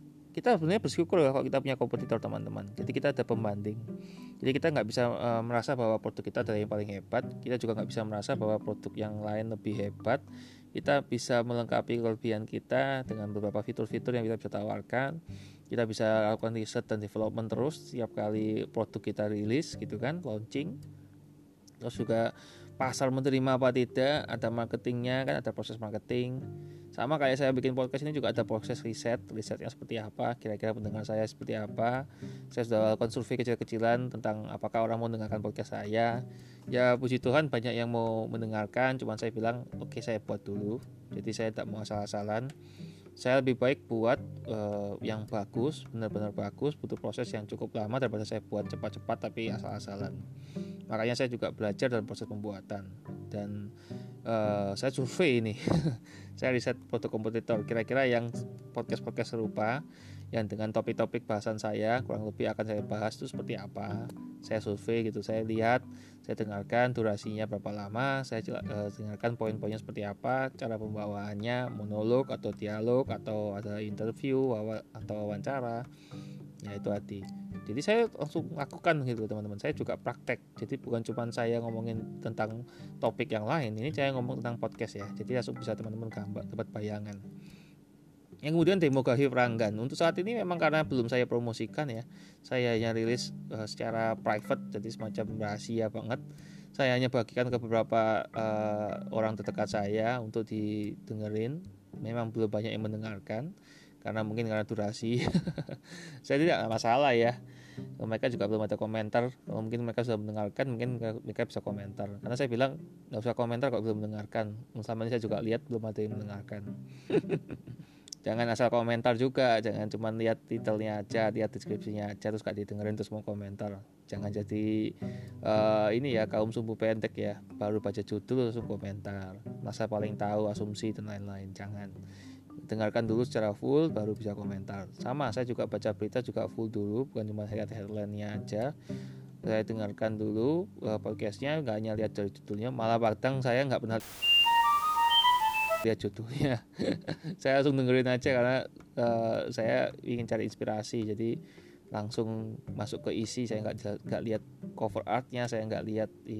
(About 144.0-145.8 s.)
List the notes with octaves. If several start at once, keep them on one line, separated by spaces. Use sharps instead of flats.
F7
A#5
D6
D#6
A#5
G7
B5
A5
E7
E5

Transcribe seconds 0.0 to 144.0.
kita sebenarnya bersyukur ya kalau kita punya kompetitor teman-teman. Jadi kita ada pembanding. Jadi kita nggak bisa uh, merasa bahwa produk kita adalah yang paling hebat. Kita juga nggak bisa merasa bahwa produk yang lain lebih hebat kita bisa melengkapi kelebihan kita dengan beberapa fitur-fitur yang kita bisa tawarkan. Kita bisa lakukan riset dan development terus setiap kali produk kita rilis gitu kan launching. Terus juga pasar menerima apa tidak ada marketingnya kan ada proses marketing. Sama kayak saya bikin podcast ini juga ada proses riset risetnya seperti apa kira-kira pendengar saya seperti apa. Saya sudah lakukan survei kecil-kecilan tentang apakah orang mau mendengarkan podcast saya. Ya puji Tuhan banyak yang mau mendengarkan cuman saya bilang oke okay, saya buat dulu. Jadi saya tidak mau asal-asalan saya lebih baik buat uh, yang bagus benar-benar bagus butuh proses yang cukup lama daripada saya buat cepat-cepat tapi asal-asalan. Makanya saya juga belajar dalam proses pembuatan. Dan uh, saya survei ini. Saya riset foto kompetitor kira-kira yang podcast-podcast serupa yang dengan topik-topik bahasan saya kurang lebih akan saya bahas itu seperti apa. Saya survei gitu saya lihat saya dengarkan durasinya berapa lama saya uh, dengarkan poin-poinnya seperti apa cara pembawaannya monolog atau dialog atau ada interview atau wawancara. Ya itu hati jadi saya langsung lakukan gitu teman-teman. Saya juga praktek. Jadi bukan cuma saya ngomongin tentang topik yang lain ini saya ngomong tentang podcast ya. Jadi langsung bisa teman-teman gambar dapat bayangan yang kemudian demografi Ranggan. Untuk saat ini memang karena belum saya promosikan ya. Saya hanya rilis uh, secara private jadi semacam rahasia banget. Saya hanya bagikan ke beberapa uh, orang terdekat saya untuk didengerin. Memang belum banyak yang mendengarkan karena mungkin karena durasi. Saya tidak masalah ya. Mereka juga belum ada komentar. Kalau mungkin mereka sudah mendengarkan mungkin mereka bisa komentar. Karena saya bilang nggak usah komentar kalau belum mendengarkan. Selama ini saya juga lihat belum ada yang mendengarkan jangan asal komentar juga jangan cuma lihat titelnya aja lihat deskripsinya aja terus gak didengerin terus mau komentar. Jangan jadi uh, ini ya kaum sumbu pendek ya baru baca judul langsung komentar. Masa paling tahu asumsi dan lain-lain jangan. Dengarkan dulu secara full baru bisa komentar. Sama saya juga baca berita juga full dulu bukan cuma lihat headline-nya aja saya dengarkan dulu uh, podcastnya nggak hanya lihat dari judulnya malah kadang saya nggak pernah